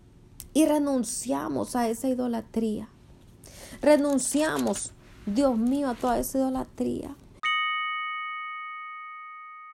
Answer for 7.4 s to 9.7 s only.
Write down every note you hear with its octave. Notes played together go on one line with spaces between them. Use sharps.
D#6 A#6 C#7 F#7